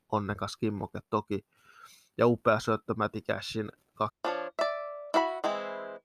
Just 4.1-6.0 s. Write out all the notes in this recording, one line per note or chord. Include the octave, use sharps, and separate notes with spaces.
F3 D4 C#5
D5 E5
E4 F#4 E5 B5
E3 G#3 C4 E4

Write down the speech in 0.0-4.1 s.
Onnekas kimmoke toki. Ja upea syöttö Matti Cashin